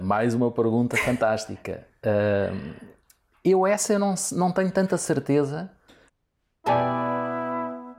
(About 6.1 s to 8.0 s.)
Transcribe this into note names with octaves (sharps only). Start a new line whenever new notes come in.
B2 B3 E4 G4 D5 E5 G#5 A5